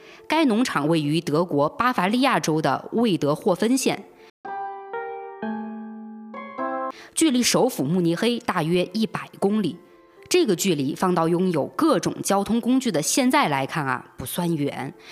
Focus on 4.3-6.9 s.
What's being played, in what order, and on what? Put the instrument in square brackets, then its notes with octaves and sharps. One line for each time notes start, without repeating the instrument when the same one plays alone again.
[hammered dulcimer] G4 B5
[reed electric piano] A#4
A3 G#5 G6
[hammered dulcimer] C#5 C6
C4 E4